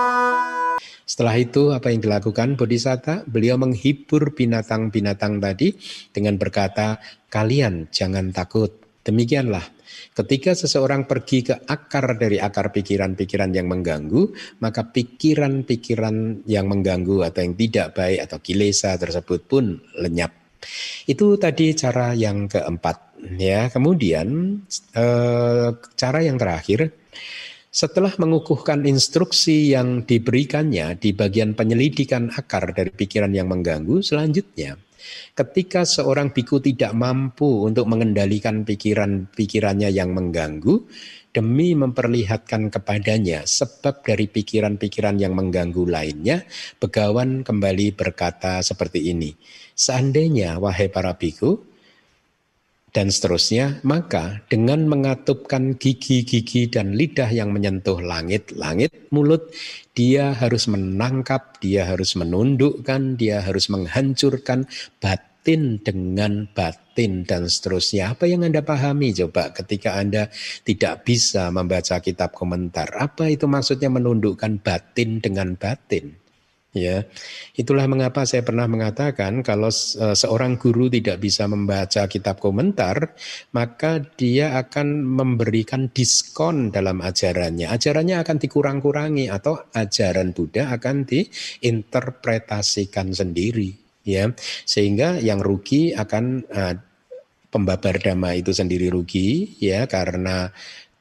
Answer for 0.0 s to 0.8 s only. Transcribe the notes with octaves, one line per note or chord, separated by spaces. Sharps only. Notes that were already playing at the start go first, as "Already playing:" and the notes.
Already playing: B3 B4
E4